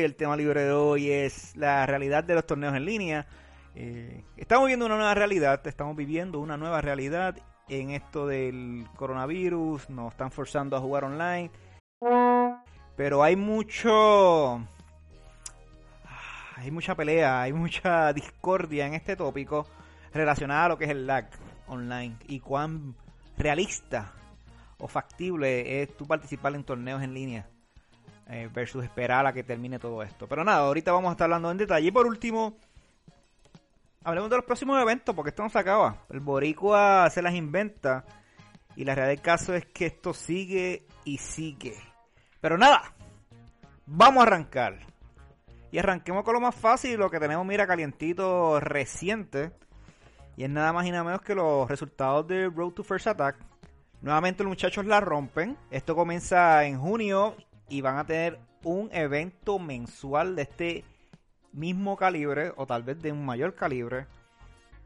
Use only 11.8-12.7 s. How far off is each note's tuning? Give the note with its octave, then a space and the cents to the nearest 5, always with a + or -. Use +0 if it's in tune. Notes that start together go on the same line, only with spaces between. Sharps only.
B3 -15